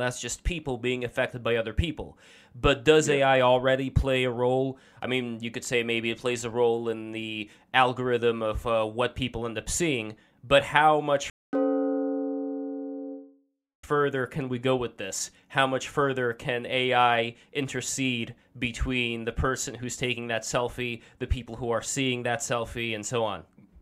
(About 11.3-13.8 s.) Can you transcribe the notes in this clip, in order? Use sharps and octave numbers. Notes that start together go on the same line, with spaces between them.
C#4 A4 C5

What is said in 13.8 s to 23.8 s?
further can we go with this? How much further can AI intercede between the person who's taking that selfie, the people who are seeing that selfie, and so on?